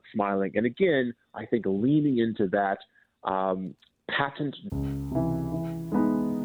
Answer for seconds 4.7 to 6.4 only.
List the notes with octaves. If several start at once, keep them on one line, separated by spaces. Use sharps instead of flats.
C#2
C3 E3
E3
G#3 B3 D#4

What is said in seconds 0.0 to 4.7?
smiling. And again, I think leaning into that um, patent